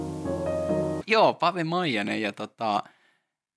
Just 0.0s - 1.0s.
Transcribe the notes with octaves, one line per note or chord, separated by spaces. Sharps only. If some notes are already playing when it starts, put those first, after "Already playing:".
Already playing: F2 D#3 F#3 F5
F2 C#5
D#5
D#3 F#3 D#5